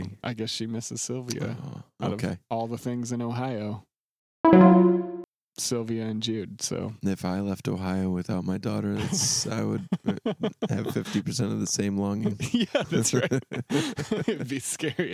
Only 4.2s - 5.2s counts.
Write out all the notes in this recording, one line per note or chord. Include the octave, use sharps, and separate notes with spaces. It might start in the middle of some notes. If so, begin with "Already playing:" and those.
E4
F#3
F4